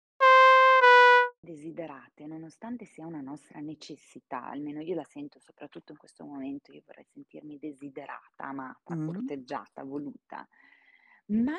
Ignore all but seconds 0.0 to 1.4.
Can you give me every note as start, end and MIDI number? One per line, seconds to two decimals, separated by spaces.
0.22 0.77 72
0.82 1.24 71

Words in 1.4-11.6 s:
desiderate, nonostante sia una nostra necessità, almeno io la sento soprattutto in questo momento, io vorrei sentirmi desiderata, amata, Mh. corteggiata, voluta, ma